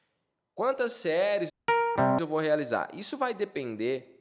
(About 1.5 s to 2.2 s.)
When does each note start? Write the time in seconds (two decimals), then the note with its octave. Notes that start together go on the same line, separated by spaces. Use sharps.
1.68 A#4
1.98 C3 G3